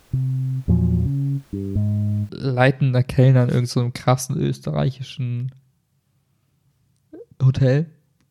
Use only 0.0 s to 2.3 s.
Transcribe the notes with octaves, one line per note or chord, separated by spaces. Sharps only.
C3
E2 A#2 F3 F#3
C#3
G2
G#2